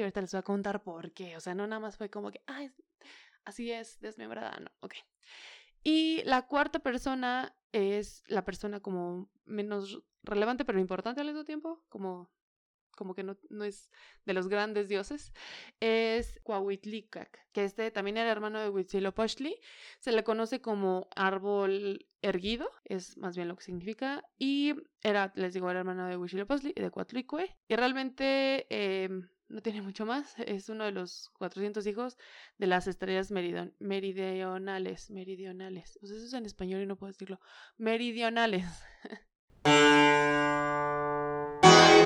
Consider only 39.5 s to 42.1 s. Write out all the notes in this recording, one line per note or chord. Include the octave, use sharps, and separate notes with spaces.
D3
E2 G#3 F#4